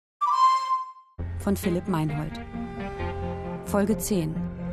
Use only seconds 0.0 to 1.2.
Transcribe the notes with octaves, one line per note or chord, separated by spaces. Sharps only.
D6
B5
C6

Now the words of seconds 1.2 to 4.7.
von Philipp Meinhold. Folge 10.